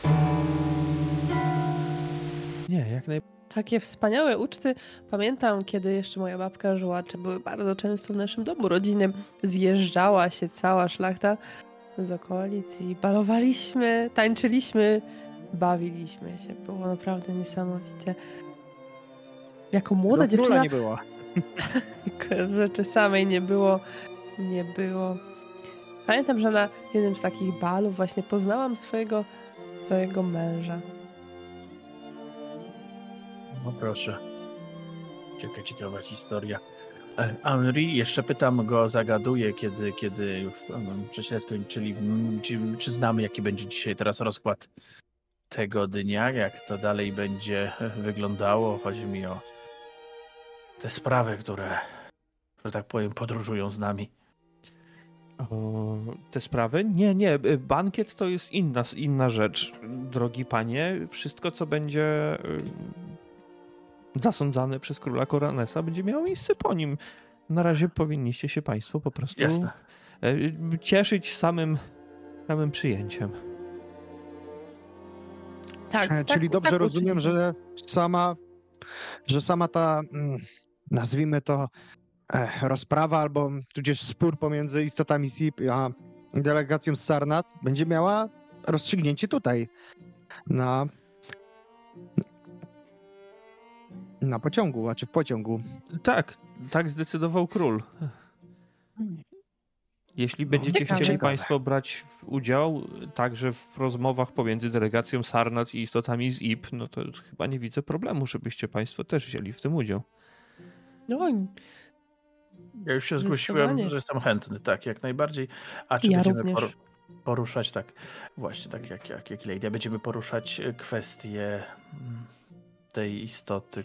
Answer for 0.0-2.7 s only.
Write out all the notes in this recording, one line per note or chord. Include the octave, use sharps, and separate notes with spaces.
E2 D3 D#3 B3 D4
F4 F#5 B5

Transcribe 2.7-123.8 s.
nie, jak najbardziej. Takie wspaniałe uczty. Pamiętam, kiedy jeszcze moja babka żyła, czy były bardzo często w naszym domu rodzinnym. Zjeżdżała się cała szlachta z okolic i balowaliśmy, tańczyliśmy, bawiliśmy się. Było naprawdę niesamowicie. Jako młoda króla dziewczyna nie było. rzeczy samej nie było, nie było. Pamiętam, że na jednym z takich balów właśnie poznałam swojego, swojego męża. No proszę. Cieka, ciekawa historia. E, Henri, jeszcze pytam go, zagaduję, kiedy, kiedy już prześle skończyli, czy, czy znamy, jaki będzie dzisiaj teraz rozkład tego dnia, jak to dalej będzie e, wyglądało. Chodzi mi o te sprawy, które, że tak powiem, podróżują z nami. O, te sprawy? Nie, nie, y, bankiet to jest inna, inna rzecz, drogi panie. Wszystko, co będzie y, zasądzane przez króla Koranesa, będzie miało miejsce po nim. Na razie powinniście się państwo po prostu Jasne. y, cieszyć samym, samym przyjęciem. Tak, E, tak Czyli dobrze tak rozumiem, że sama, że sama ta, mm, nazwijmy to, e, rozprawa albo tudzież spór pomiędzy istotami SIP a delegacją z Sarnat będzie miała rozstrzygnięcie tutaj, na, na pociągu, a czy w pociągu. Tak, tak zdecydował król. Jeśli będziecie ciekawe. chcieli Ciekawe. Państwo brać w udział także w rozmowach pomiędzy delegacją Sarnat i istotami z IP, no to chyba nie widzę problemu, żebyście Państwo też wzięli w tym udział. No, Ja już się zgłosiłem, że jestem chętny, tak, jak najbardziej. A czy Ja będziemy poru- poruszać, tak, właśnie tak jak, jak, jak Lady, będziemy poruszać e, kwestię mm, tej istoty,